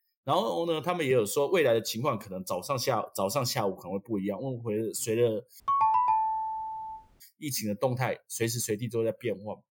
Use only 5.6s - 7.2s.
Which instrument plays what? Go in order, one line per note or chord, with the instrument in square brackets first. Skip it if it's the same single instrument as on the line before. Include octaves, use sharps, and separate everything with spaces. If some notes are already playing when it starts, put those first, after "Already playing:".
[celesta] C#6
A5
B5
A5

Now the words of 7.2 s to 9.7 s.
疫情的动态，随时随地都在变化，